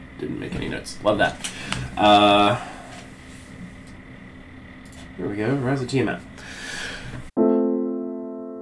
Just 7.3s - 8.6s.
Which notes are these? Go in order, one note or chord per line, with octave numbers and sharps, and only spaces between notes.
A3 C4 F4